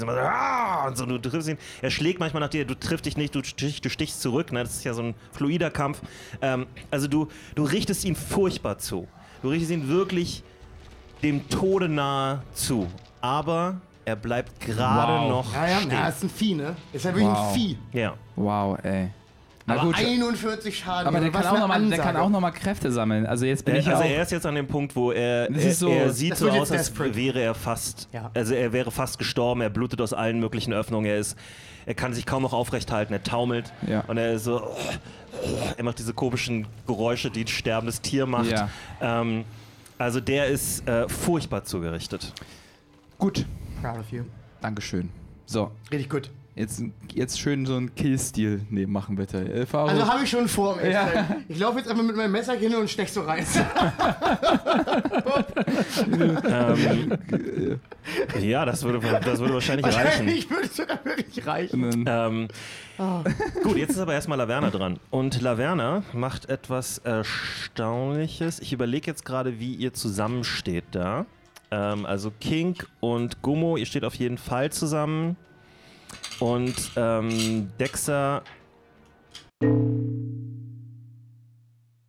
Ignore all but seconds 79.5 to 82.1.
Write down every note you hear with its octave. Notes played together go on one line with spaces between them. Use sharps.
A#2 C4 D4 A4 B4 A#6